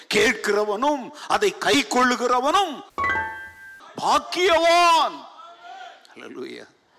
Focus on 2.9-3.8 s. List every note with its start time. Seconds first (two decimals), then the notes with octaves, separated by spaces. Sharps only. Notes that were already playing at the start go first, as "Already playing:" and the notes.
2.98 C#6
3.04 B6
3.10 G6
3.15 A5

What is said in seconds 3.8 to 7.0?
பாக்கியவான். Hallelujah.